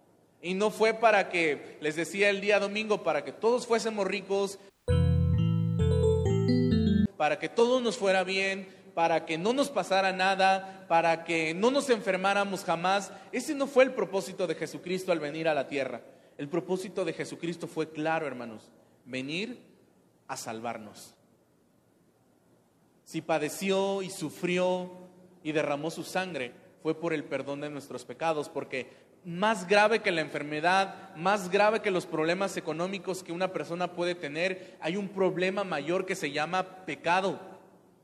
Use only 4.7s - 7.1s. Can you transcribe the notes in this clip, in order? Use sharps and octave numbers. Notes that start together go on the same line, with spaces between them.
F2 C3 E3 B4
A2 E3
F2 C3 E3 A4
B4
A4
A2 E3 G4
B3
F2 E3 A3
G3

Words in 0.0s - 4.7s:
Y no fue para que, les decía el día domingo, para que todos fuésemos ricos,